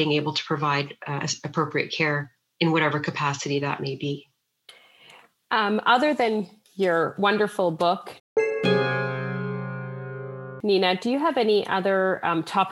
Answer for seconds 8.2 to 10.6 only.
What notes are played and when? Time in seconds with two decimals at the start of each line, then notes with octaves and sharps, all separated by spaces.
8.37 A4 C#5 C7 E7
8.63 C3 F#3 G#4 G#5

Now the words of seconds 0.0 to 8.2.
being able to provide uh, appropriate care in whatever capacity that may be. Um, other than your wonderful book,